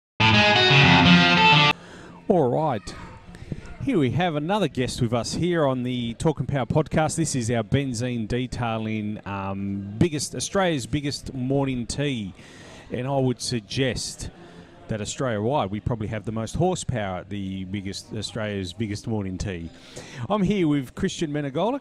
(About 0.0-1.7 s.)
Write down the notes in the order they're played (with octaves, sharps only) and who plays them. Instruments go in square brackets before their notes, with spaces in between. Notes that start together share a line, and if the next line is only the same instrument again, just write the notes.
[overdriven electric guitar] A2
G#3
F#4
C#3
F2
F3
A4
D3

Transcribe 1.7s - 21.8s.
All right. Here we have another guest with us here on the Talk and Power podcast. This is our benzene detailing um, biggest Australia's biggest morning tea, and I would suggest that Australia wide we probably have the most horsepower at the biggest Australia's biggest morning tea. I'm here with Christian Menegola.